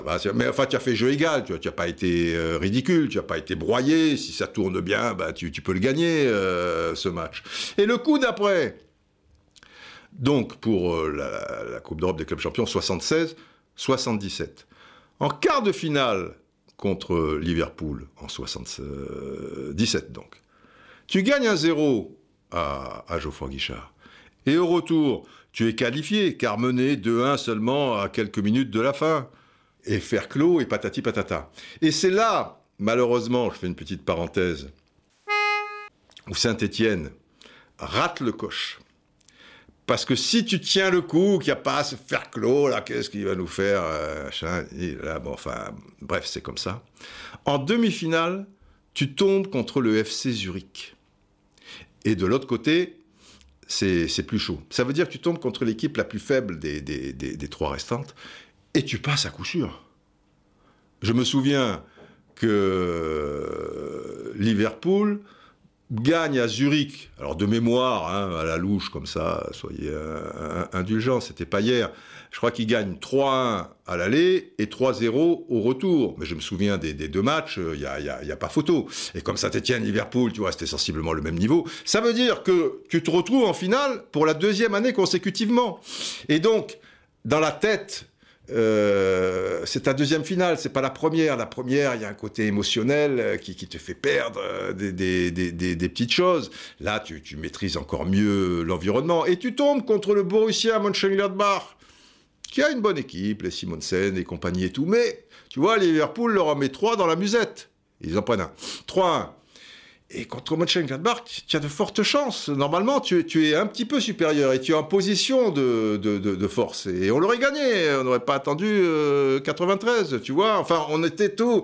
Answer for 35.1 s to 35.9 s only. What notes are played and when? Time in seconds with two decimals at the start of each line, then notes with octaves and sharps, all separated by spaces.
35.29 G#4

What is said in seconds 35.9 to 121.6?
où Saint-Étienne rate le coche. Parce que si tu tiens le coup, qu'il n'y a pas à faire clos, là, qu'est-ce qu'il va nous faire euh, Bref, c'est comme ça. En demi-finale, tu tombes contre le FC Zurich. Et de l'autre côté, c'est plus chaud. Ça veut dire que tu tombes contre l'équipe la plus faible des, des, trois restantes, et tu passes à coup sûr. Je me souviens que Liverpool gagne à Zurich, alors de mémoire, hein, à la louche comme ça, soyez euh, indulgents, c'était pas hier, je crois qu'il gagne 3-1 à l'aller et 3-0 au retour. Mais je me souviens des, deux matchs, il n'y a, y a, pas photo. Et comme Saint-Etienne, Liverpool, tu vois, c'était sensiblement le même niveau. Ça veut dire que tu te retrouves en finale pour la deuxième année consécutivement. Et donc, dans la tête euh, c'est ta deuxième finale, c'est pas la première. La première, il y a un côté émotionnel euh, qui, te fait perdre euh, des, petites choses. Là, tu, maîtrises encore mieux l'environnement et tu tombes contre le Borussia Mönchengladbach, qui a une bonne équipe, les Simonsen et compagnie et tout. Mais tu vois, Liverpool leur en met trois dans la musette. Ils en prennent un. 3-1. Et contre Mönchengladbach, tu as de fortes chances. Normalement, tu, es un petit peu supérieur et tu es en position de, force. Et on l'aurait gagné. On n'aurait pas attendu 93, euh, tu vois. Enfin, on était tout.